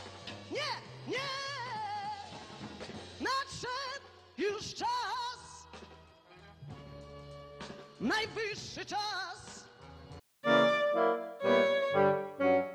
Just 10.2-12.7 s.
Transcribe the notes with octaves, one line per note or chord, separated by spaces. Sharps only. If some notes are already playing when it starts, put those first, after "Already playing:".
C#3 E3 A#3 C#4 D5
F#3 A#3 E4
A#2 G3 B3 E4 C#5
G2 D3 G3
G2 F#3 C#4